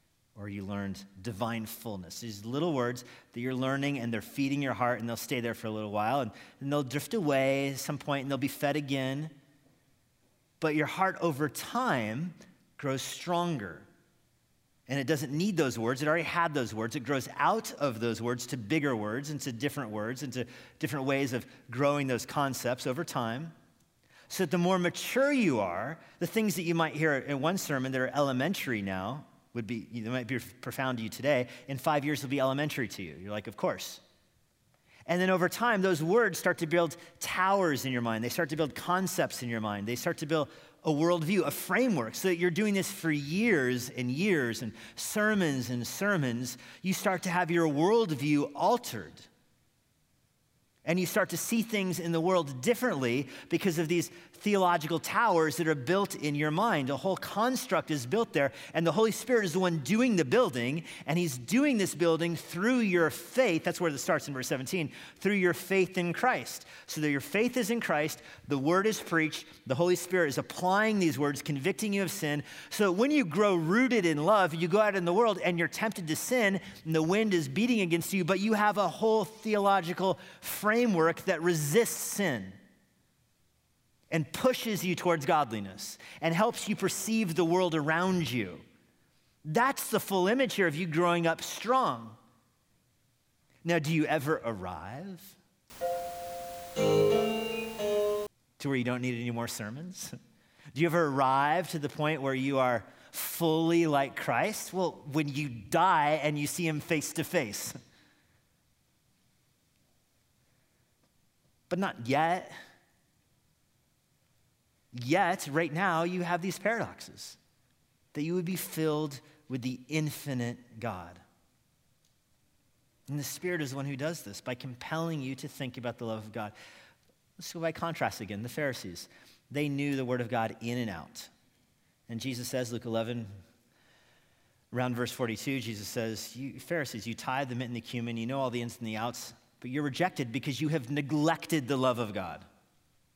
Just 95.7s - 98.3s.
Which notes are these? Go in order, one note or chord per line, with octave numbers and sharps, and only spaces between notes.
C5 F5
G#2 D#3 C4 G#4 D7
A3 A#4 F5 F7
D#7
G#3 D#5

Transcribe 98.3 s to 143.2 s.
to where you don't need any more sermons? Do you ever arrive to the point where you are fully like Christ? Well, when you die and you see him face to face. But not yet. Yet, right now, you have these paradoxes that you would be filled with the infinite God. And the Spirit is the one who does this by compelling you to think about the love of God. Let's go by contrast again. The Pharisees, they knew the Word of God in and out. And Jesus says, Luke 11, around verse 42, Jesus says, You Pharisees, you tithe the mint and the cumin, you know all the ins and the outs, but you're rejected because you have neglected the love of God